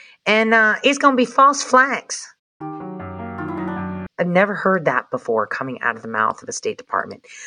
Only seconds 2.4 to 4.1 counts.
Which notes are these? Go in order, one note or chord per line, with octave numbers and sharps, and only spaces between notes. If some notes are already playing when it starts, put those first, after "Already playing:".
D#3 G4
F#3
F#2
A#3
D#3 F4
E4
F#3 D#4
D4
F#2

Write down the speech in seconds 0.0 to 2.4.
And uh, it's going to be false flags.